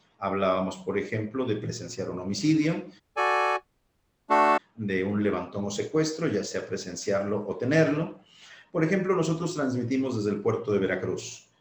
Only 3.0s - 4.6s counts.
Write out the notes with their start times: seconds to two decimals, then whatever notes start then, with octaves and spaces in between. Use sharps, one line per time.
3.16 F#4 A4 D5 G#5
4.30 A3 D4 F#4 A4